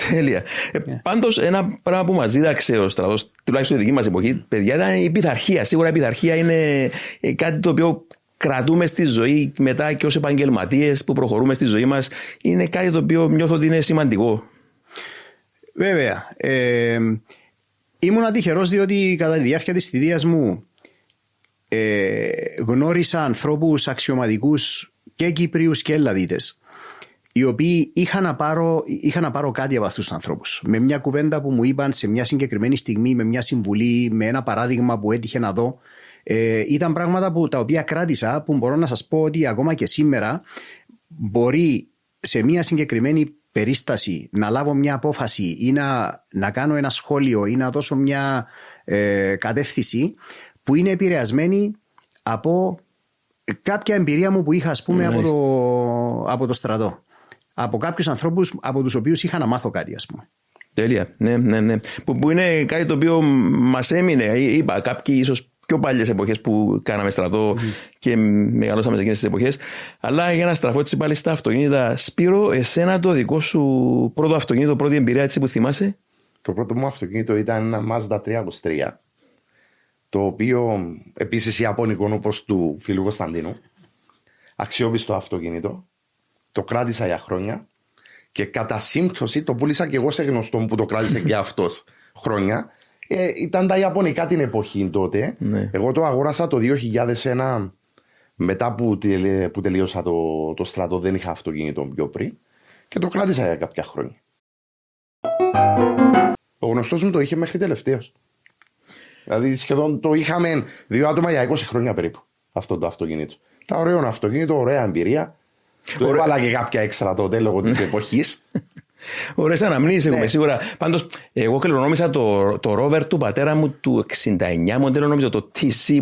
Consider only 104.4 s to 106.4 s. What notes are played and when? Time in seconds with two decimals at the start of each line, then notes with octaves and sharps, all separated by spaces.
105.25 E5
105.40 F#4
105.54 G#2 D#5 G5
105.77 B3 F4 A#4
105.98 A#3 C4
106.13 G#3 F4 F#4 F5 F#5